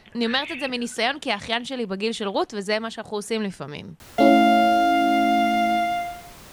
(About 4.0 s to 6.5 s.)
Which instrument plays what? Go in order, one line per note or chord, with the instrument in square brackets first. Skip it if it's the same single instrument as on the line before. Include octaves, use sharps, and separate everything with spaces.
[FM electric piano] A3 C#4 E4 [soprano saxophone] F5